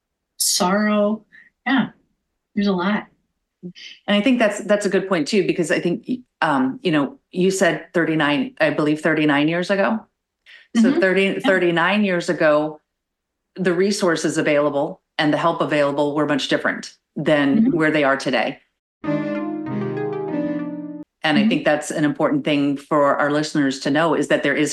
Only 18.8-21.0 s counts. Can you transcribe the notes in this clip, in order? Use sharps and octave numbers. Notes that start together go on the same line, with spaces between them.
D#3 G#3 D4 D#4 F4
F4
C3 D#3 G#3 D#4
G4
G#4
G4
F3 B3 D4 D#4
D4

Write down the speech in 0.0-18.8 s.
sorrow yeah there's a lot and i think that's that's a good point too because i think um, you know you said 39 i believe 39 years ago so mm-hmm. 30 yeah. 39 years ago the resources available and the help available were much different than mm-hmm. where they are today